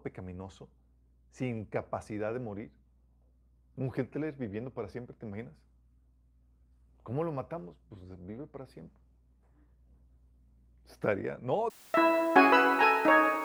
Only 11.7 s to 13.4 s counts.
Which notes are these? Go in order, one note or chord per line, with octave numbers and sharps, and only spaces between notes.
E4 E5
C#4 F#4 G#4 F#5 G#5
B4 B5 E6
A4 G#5 A#5
D#4 C#5